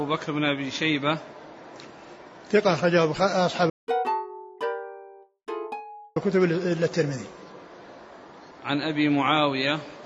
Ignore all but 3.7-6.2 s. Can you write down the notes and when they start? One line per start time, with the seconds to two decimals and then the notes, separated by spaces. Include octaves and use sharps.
3.88 A#4 B4 F#5
4.05 F#4 G#4 A5
4.61 G4 A#4 D5 B5
5.48 E4 F4 G#4 A4
5.72 G#5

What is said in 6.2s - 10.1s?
الكتب إلا الترمذي. عن أبي معاوية.